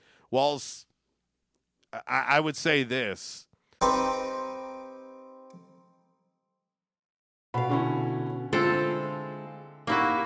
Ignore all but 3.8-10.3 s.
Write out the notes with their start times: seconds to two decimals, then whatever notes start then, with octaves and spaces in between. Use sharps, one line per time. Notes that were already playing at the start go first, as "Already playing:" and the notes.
3.81 C4 D#4 G4 B4 C5
7.54 B2 F5 B5
7.69 D3 C#4 E4
8.53 D3 G#3 C4 E4 F4 A4
9.87 A#3 D#4 E4 F#4 G4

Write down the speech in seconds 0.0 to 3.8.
Walls, I, I would say this.